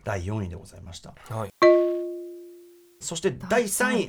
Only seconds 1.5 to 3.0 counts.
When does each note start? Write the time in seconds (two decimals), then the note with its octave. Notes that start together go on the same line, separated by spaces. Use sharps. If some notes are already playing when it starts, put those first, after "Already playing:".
1.62 F4 D#5